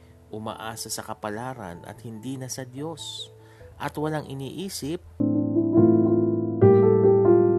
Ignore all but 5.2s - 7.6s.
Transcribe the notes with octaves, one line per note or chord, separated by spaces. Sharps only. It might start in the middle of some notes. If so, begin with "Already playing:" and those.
Already playing: A2 E3 A3 C4 D4
D4
E4
E4
A2 E3 A3 F4
F4
A2 G3 A#3 G4
A4
G4
F4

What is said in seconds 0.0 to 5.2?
umaasa sa kapalaran at hindi na sa Diyos, at walang iniisip